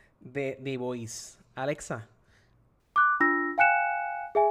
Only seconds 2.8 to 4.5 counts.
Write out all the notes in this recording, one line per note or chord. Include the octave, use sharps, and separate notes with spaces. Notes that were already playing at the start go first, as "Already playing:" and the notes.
D6 F#6
D4 F4 E6 A#6
F5 G5 G#5 F#6 C#7 E7
G#4 E5 G#5